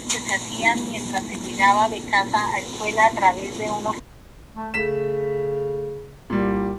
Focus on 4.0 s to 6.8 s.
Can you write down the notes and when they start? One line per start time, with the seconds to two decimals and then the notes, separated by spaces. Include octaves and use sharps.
4.56 A3
4.74 C#3 A3 B6 E7
6.30 C2 A#2 G3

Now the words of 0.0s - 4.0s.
que se hacían mientras se llegaba de casa a escuela a través de unos